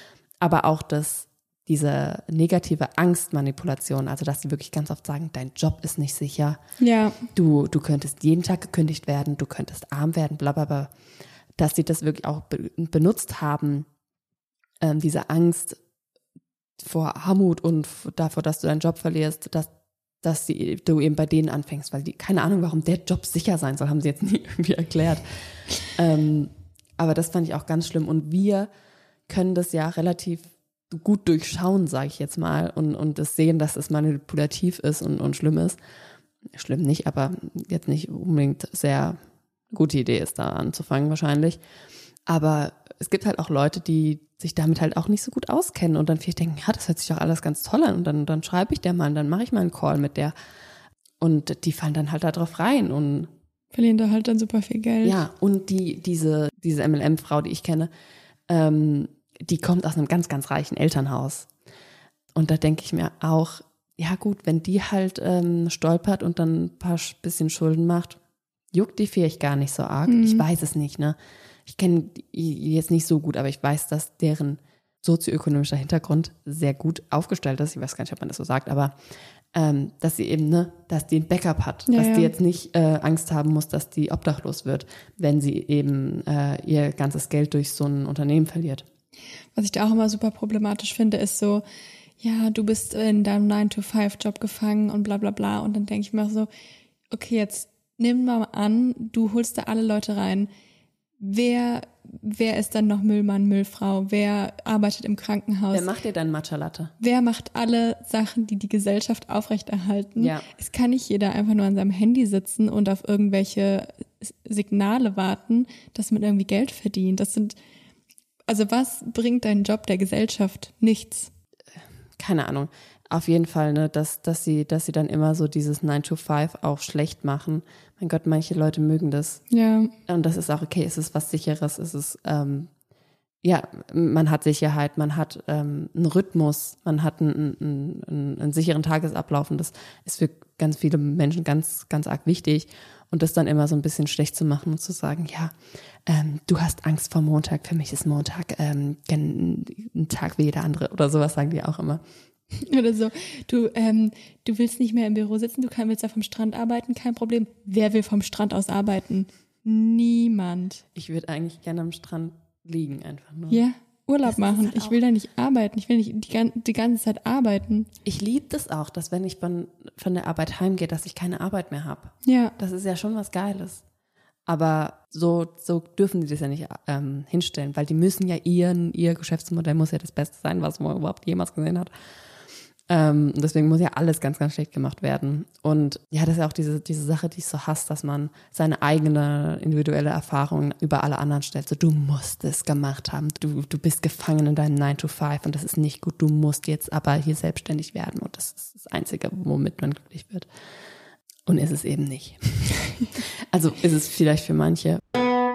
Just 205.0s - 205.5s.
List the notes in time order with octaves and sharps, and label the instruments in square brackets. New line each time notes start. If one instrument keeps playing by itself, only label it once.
[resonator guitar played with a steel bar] B3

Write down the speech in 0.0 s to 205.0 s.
Aber auch das, diese negative Angstmanipulation, also dass sie wirklich ganz oft sagen, dein Job ist nicht sicher, ja, du, du könntest jeden Tag gekündigt werden, du könntest arm werden, bla bla bla, dass sie das wirklich auch be benutzt haben, ähm, diese Angst vor Armut und davor, dass du deinen Job verlierst, dass, dass sie, du eben bei denen anfängst, weil die, keine Ahnung, warum der Job sicher sein soll, haben sie jetzt nie irgendwie erklärt. ähm, aber das fand ich auch ganz schlimm und wir können das ja relativ gut durchschauen, sage ich jetzt mal, und, und das sehen, dass es manipulativ ist und, und schlimm ist. Schlimm nicht, aber jetzt nicht unbedingt sehr gute Idee ist, da anzufangen wahrscheinlich. Aber es gibt halt auch Leute, die sich damit halt auch nicht so gut auskennen und dann vielleicht denken, ja, das hört sich doch alles ganz toll an und dann, dann schreibe ich der mal, und dann mache ich mal einen Call mit der. Und die fallen dann halt da drauf rein und verlieren da halt dann super viel Geld. ja, und die, diese, diese MLM-Frau, die ich kenne, ähm, die kommt aus einem ganz, ganz reichen Elternhaus. Und da denke ich mir auch, ja gut, wenn die halt ähm, stolpert und dann ein paar sch- bisschen Schulden macht, juckt die vielleicht gar nicht so arg. Ich weiß es nicht, ne? Ich kenne die jetzt nicht so gut, aber ich weiß, dass deren sozioökonomischer Hintergrund sehr gut aufgestellt ist. Ich weiß gar nicht, ob man das so sagt, aber ähm, dass sie eben, ne, dass die ein Backup hat, Ja, dass ja. die jetzt nicht äh, Angst haben muss, dass die obdachlos wird, wenn sie eben äh, ihr ganzes Geld durch so ein Unternehmen verliert. Was ich da auch immer super problematisch finde, ist so, ja, du bist in deinem 9-to-5-Job gefangen und bla bla bla. Und dann denke ich mir so, okay, jetzt nimm mal an, du holst da alle Leute rein. Wer, wer ist dann noch Müllmann, Müllfrau? Wer arbeitet im Krankenhaus? Wer macht dir dann Matcha Latte? Wer macht alle Sachen, die die Gesellschaft aufrechterhalten? Ja. Es kann nicht jeder einfach nur an seinem Handy sitzen und auf irgendwelche Signale warten, dass man irgendwie Geld verdient. Das sind, also was bringt dein Job der Gesellschaft? Nichts. keine Ahnung, auf jeden Fall, ne, dass, dass sie, dass sie dann immer so dieses 9 to 5 auch schlecht machen. Mein Gott, manche Leute mögen das. Ja, Und das ist auch okay, es ist was sicheres, es ist, ähm, ja, man hat Sicherheit, man hat ähm, einen Rhythmus, man hat einen, einen, einen, einen sicheren Tagesablauf und das ist für ganz viele Menschen ganz, ganz arg wichtig. Und das dann immer so ein bisschen schlecht zu machen und zu sagen, ja, ähm, du hast Angst vor Montag, für mich ist Montag ähm, ein, ein Tag wie jeder andere oder sowas sagen die auch immer. oder so. Du, ähm, du willst nicht mehr im Büro sitzen, du kannst willst ja vom Strand arbeiten, kein Problem. Wer will vom Strand aus arbeiten? Niemand. Ich würde eigentlich gerne am Strand liegen einfach nur. Ja, Urlaub ist machen. halt Ich will da nicht arbeiten. Ich will nicht die, die ganze Zeit arbeiten. Ich liebe das auch, dass wenn ich von, von der Arbeit heimgehe, dass ich keine Arbeit mehr habe. Ja. Das ist ja schon was Geiles. Aber so, so dürfen die das ja nicht ähm, hinstellen, weil die müssen ja ihren, ihr Geschäftsmodell muss ja das Beste sein, was man überhaupt jemals gesehen hat. Ähm, und deswegen muss ja alles ganz, ganz schlecht gemacht werden. Und ja, das ist ja auch diese, diese Sache, die ich so hasse, dass man seine eigene individuelle Erfahrung über alle anderen stellt. So, du musst es gemacht haben. Du, du bist gefangen in deinem 9 to 5 und das ist nicht gut. Du musst jetzt aber hier selbstständig werden. Und das ist das Einzige, womit man glücklich wird. Und ist es eben nicht. also ist es vielleicht für manche.